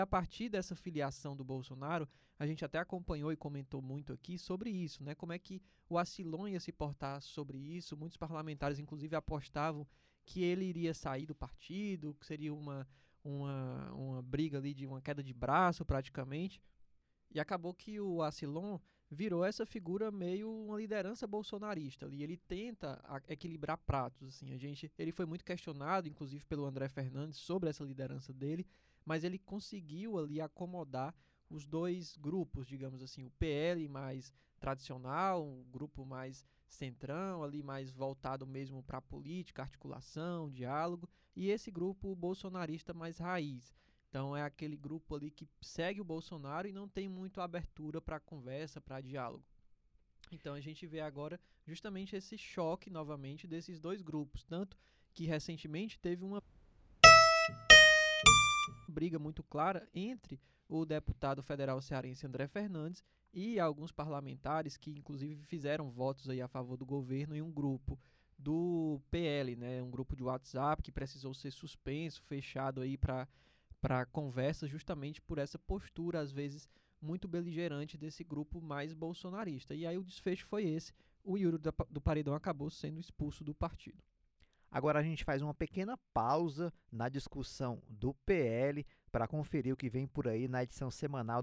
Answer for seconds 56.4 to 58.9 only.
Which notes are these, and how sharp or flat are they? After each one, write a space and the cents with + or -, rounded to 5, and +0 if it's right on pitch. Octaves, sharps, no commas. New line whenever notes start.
E5 -15
D#5 -5
D6 +10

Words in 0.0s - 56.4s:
a partir dessa filiação do Bolsonaro, a gente até acompanhou e comentou muito aqui sobre isso, né? Como é que o Acilon ia se portar sobre isso. Muitos parlamentares, inclusive, apostavam que ele iria sair do partido, que seria uma, uma, uma briga ali de uma queda de braço, praticamente. E acabou que o Acilon virou essa figura meio uma liderança bolsonarista e ele tenta equilibrar pratos assim. A gente ele foi muito questionado inclusive pelo André Fernandes sobre essa liderança dele mas ele conseguiu ali acomodar os dois grupos digamos assim o PL mais tradicional um grupo mais centrão ali mais voltado mesmo para política articulação diálogo e esse grupo bolsonarista mais raiz Então é aquele grupo ali que segue o Bolsonaro e não tem muito abertura para conversa, para diálogo. Então a gente vê agora justamente esse choque novamente desses dois grupos, tanto que recentemente teve uma